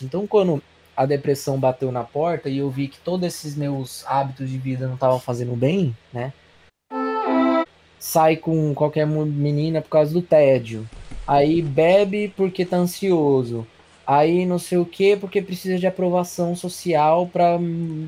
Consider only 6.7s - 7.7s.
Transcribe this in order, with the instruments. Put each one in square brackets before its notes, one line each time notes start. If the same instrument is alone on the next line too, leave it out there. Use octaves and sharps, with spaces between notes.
[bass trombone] C4 [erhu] A4
[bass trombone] C4 [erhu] E4